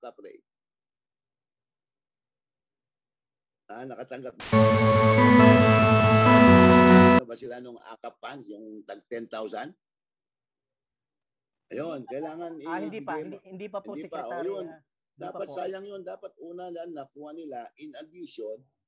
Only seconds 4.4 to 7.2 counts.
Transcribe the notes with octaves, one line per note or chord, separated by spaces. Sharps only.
A2 C#5
A2
C#5
A2
B3
A2 E5
A2
A2
A2
B3 E5
F#2
B3
F#3